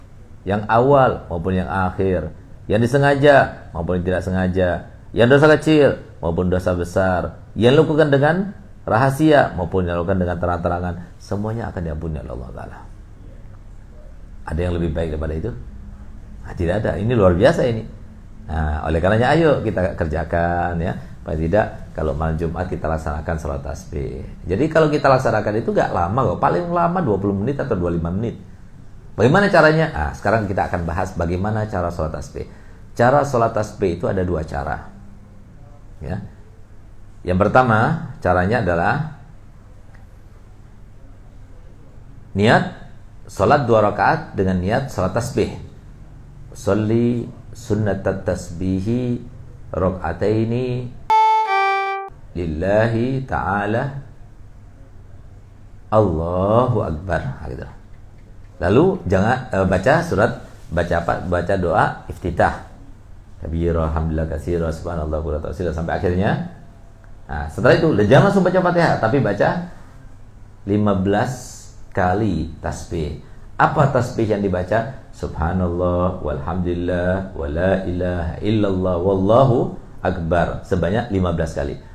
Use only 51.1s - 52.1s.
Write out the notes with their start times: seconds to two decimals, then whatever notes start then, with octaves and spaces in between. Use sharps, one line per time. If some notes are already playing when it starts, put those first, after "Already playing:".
Already playing: A4
51.48 G4